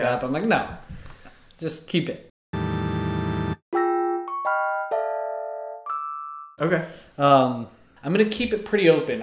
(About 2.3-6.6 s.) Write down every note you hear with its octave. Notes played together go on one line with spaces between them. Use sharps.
E2 A2 D#3 G3 A5
F4 G#4 G5 E6 A#6
C#6
D#5 G5 B5 F6
A4 D5 E5 F5 A5
D6 E6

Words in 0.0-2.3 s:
that. But I'm like, no, just keep it.